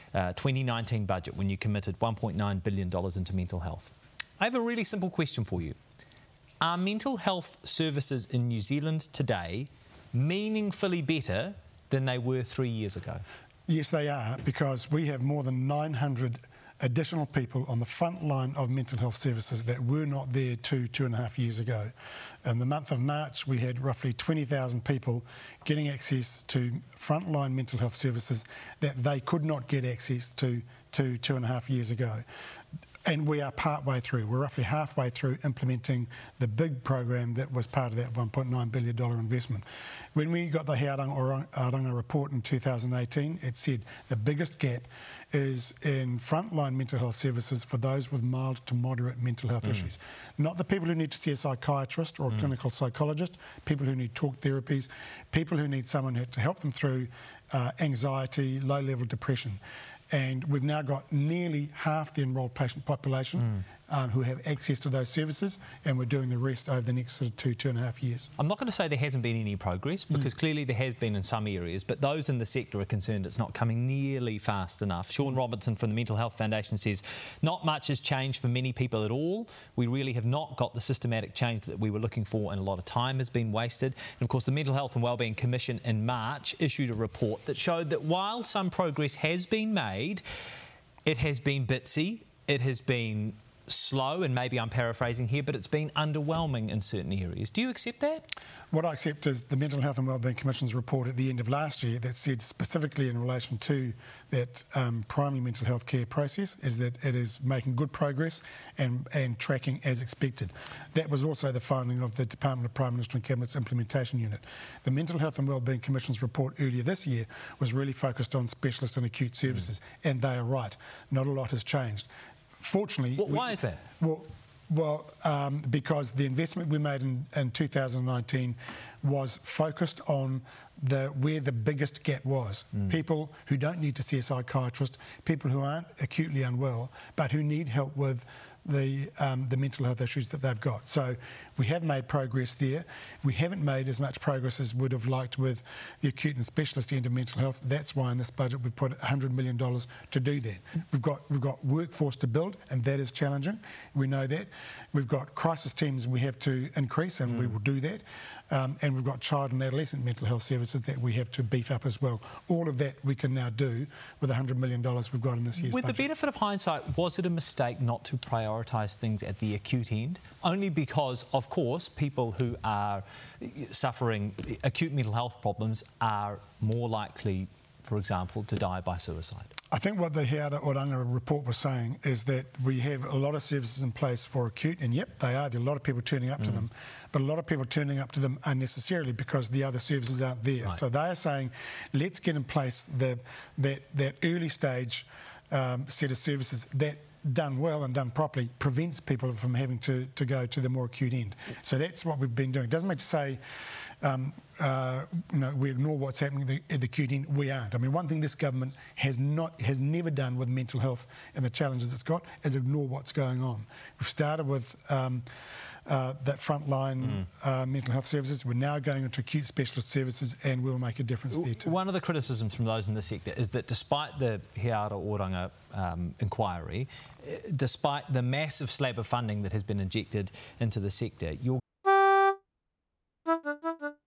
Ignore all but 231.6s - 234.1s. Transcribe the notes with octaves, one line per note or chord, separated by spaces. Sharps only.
G4
E4
D4
E4
D4